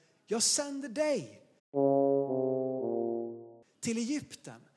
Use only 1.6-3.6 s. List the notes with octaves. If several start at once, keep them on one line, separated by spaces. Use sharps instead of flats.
C#3
C3
A#2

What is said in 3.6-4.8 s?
till Egypten